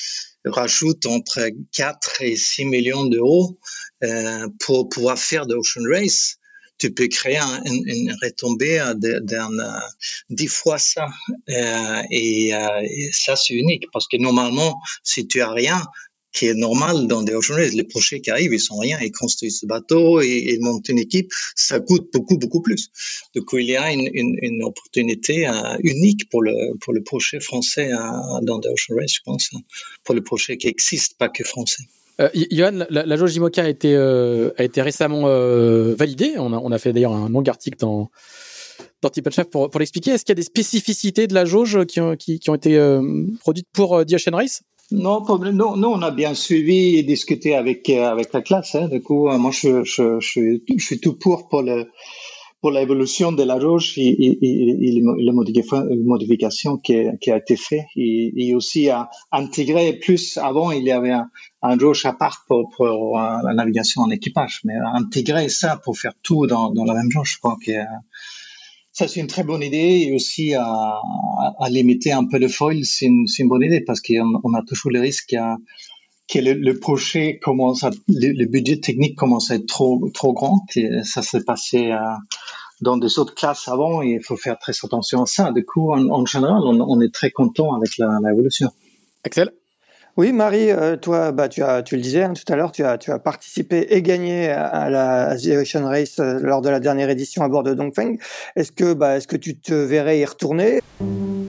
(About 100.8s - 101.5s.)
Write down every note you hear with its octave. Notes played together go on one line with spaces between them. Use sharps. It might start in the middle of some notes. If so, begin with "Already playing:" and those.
G#2 G3